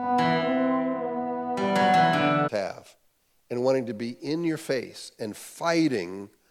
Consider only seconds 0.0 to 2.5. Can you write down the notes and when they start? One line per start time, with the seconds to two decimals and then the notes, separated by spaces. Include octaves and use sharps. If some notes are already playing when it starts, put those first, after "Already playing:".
Already playing: B3
0.18 E3
0.45 C4
1.01 B3
1.57 G3
1.75 F#3
1.94 E3
2.13 D3